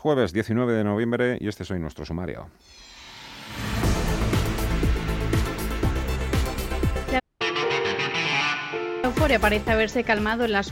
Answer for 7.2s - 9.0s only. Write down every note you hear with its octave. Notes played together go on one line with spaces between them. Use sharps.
E3 F4 A4
D3
G4 A#4
C#3
G2
C#3
E3
D3
C#3
D3
F4 A4